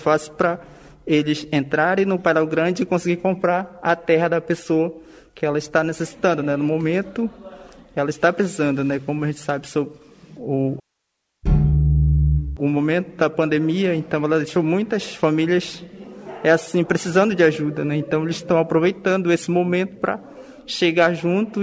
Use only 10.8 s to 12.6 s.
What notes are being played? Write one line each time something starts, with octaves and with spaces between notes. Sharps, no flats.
C#2 D3